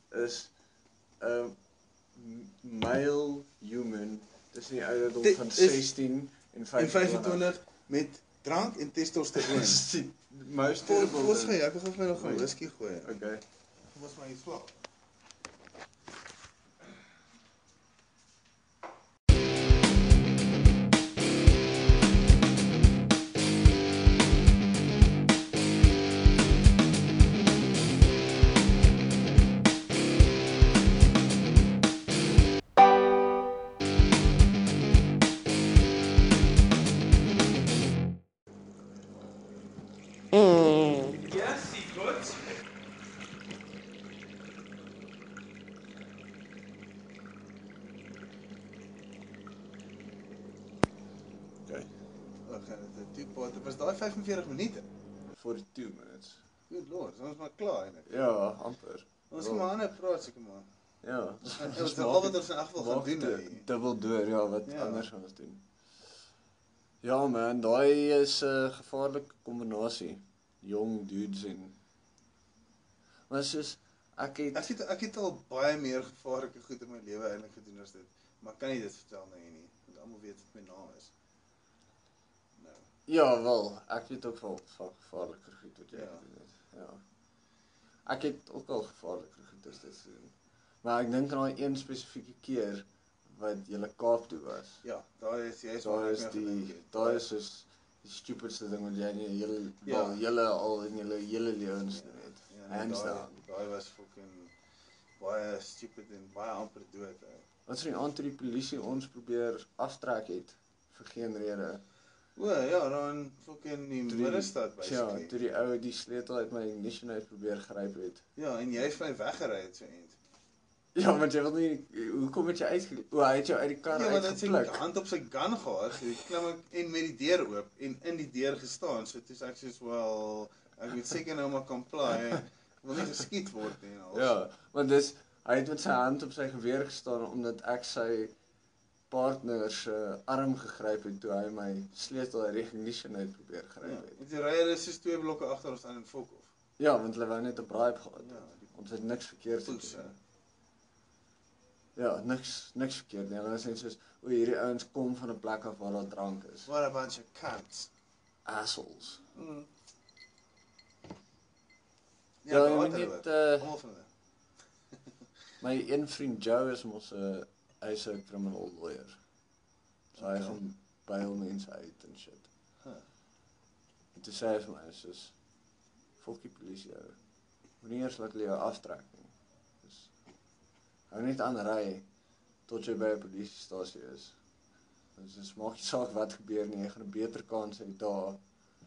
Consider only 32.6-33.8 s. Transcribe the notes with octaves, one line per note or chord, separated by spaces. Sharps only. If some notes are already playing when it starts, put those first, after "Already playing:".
G3 B3 G4